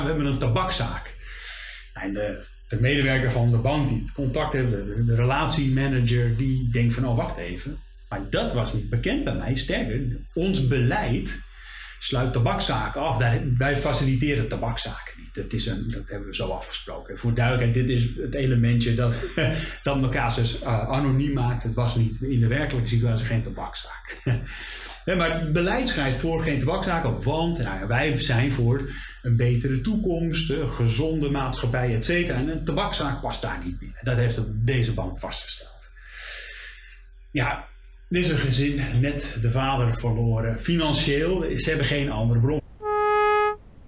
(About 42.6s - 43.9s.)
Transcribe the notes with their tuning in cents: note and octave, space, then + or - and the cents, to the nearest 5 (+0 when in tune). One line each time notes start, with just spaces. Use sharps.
G#4 +15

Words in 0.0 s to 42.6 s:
we hebben een tabakzaak. En de de medewerker van de bank die contact heeft, de, de, relatiemanager, die denkt van, oh wacht even. Maar dat was niet bekend bij mij. Sterker, ons beleid sluit tabakzaken af. Wij faciliteren tabakzaken niet. Dat, is een, dat hebben we zo afgesproken. Voor duidelijkheid, dit is het elementje dat, dat mijn casus uh, anoniem maakt. Het was niet in de werkelijke situatie geen tabakzaak. nee, maar beleid schrijft voor geen tabakzaken, want nou, wij zijn voor een betere toekomst, een gezonde maatschappij, et cetera. En een tabakzaak past daar niet binnen. Dat heeft deze bank vastgesteld. Ja, dit is een gezin, net de vader verloren. Financieel, ze hebben geen andere bron